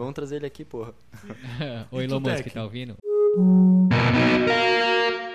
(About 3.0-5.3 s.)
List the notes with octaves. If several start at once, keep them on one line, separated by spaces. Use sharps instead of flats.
G#4
F#3
B2 A#3
B3 D#4 F#4
A#4 F5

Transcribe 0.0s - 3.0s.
Vamos trazer ele aqui, porra. o Elon Musk tá ouvindo?